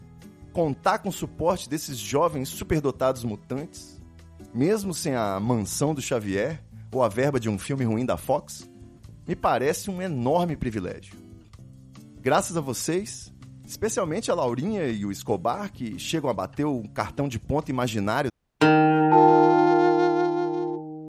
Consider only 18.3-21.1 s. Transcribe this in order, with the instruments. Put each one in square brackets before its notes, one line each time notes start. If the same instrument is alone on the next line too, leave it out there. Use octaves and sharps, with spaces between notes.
[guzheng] D#3
[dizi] F4 [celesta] A#4 G5 A5